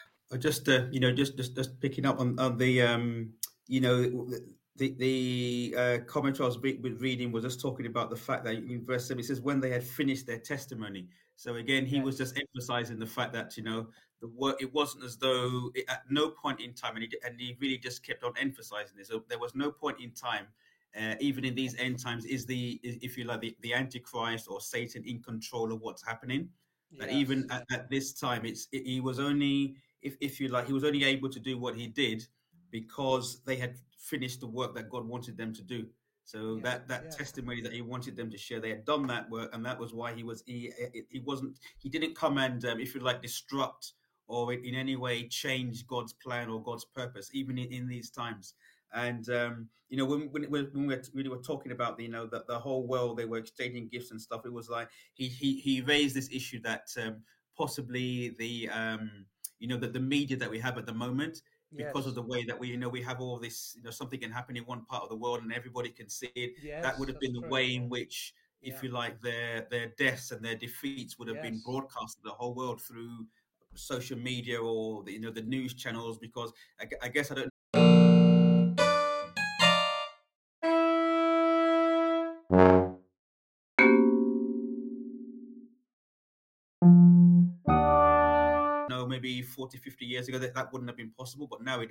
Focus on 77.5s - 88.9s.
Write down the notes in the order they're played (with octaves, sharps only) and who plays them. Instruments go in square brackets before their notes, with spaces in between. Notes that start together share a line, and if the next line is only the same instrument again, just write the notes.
[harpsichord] A#1 D3
D4 B4 D5
G#5
D5 D#5 F5 A5 A#5 C6
[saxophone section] E4
[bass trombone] F#2
[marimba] A#3 B3 C#4 F#4 G4 C5
[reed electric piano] F3
[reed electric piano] D#2 F#5 D#6 [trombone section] D4